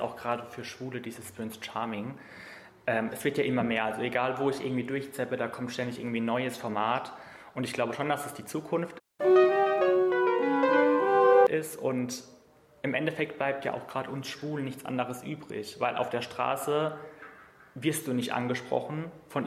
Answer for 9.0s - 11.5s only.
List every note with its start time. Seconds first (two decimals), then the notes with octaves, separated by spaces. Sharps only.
9.20 F#4 D5
9.36 D#5
9.51 G4 D#5
9.66 D#5
9.81 F#4 C#5
10.12 B4
10.27 A#4
10.42 C#4 B4
10.52 B4
10.63 C5
10.72 D4 B4
11.03 G4